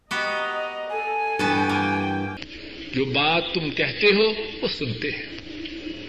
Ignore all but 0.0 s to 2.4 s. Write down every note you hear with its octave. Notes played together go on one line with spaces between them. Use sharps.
B3 F#4 G4 D#5 A#5
A4 G#5
G2 E3 B3 F#4 G5 A5
A#3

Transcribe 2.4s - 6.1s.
جو بات تم کہتے ہو وہ سنتے ہیں۔